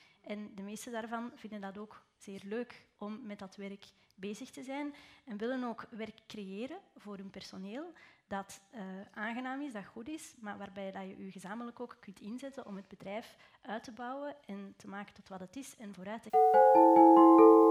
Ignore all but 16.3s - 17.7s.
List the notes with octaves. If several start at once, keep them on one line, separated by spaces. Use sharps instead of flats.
A4 F#5
C5 G#5
E4 A5
E4 G#5
E4 C6
A4